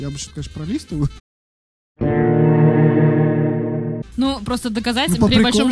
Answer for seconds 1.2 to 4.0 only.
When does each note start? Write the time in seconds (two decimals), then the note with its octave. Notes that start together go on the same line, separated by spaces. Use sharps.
2.01 A#2 D3 D#3